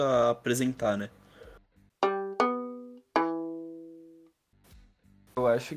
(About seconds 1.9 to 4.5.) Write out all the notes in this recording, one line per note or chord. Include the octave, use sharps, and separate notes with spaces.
G3
B3
E3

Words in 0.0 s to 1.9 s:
a apresentar, né?